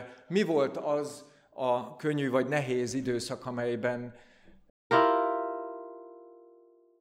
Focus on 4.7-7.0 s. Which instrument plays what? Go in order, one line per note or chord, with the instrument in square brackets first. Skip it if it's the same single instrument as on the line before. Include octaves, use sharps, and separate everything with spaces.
[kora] E4 F4 G4 A#4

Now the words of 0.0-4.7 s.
mi volt az a könnyű vagy nehéz időszak, amelyben